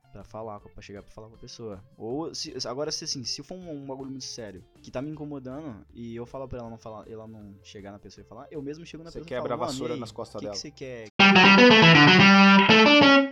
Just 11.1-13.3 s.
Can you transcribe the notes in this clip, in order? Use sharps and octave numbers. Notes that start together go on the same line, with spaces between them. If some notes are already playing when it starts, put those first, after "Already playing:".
G3
F#3
G3
B3
A3
E3
D3
F#3
G3
A3
D4
C#4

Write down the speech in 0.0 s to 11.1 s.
pra falar, pra chegar pra falar com a pessoa. Ou, se, agora, se assim, se for um, um bagulho muito sério, que tá me incomodando, e eu falar pra ela não falar, ela não chegar na pessoa e falar, eu mesmo chego na Você pessoa e quebra a falo, vassoura "Mano, e aí, nas costas que dela." Que você quer?